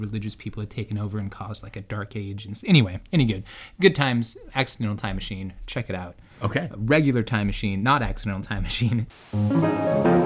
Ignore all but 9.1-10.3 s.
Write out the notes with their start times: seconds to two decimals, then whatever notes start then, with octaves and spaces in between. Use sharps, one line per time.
9.33 G#2
9.50 E3 C#4
9.62 D#4 G#4 D#5
9.87 C#2 C#5
10.04 F3 B3 F4 A4 D#5 G5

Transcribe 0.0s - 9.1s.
religious people had taken over and caused like a dark age and anyway any good. Good times accidental time machine check it out. Okay. a regular time machine not accidental time machine.